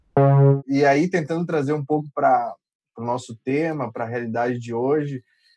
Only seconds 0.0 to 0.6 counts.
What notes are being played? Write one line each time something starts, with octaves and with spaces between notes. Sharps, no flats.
C#3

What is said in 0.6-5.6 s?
E aí, tentando trazer um pouco para o nosso tema, para a realidade de hoje,